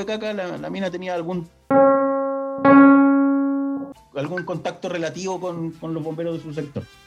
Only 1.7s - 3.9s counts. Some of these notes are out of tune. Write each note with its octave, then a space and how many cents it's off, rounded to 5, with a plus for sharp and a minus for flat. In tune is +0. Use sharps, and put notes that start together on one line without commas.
C#4 -30
C#4 -5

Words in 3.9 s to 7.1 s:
algún contacto relativo con, con los bomberos de su sector.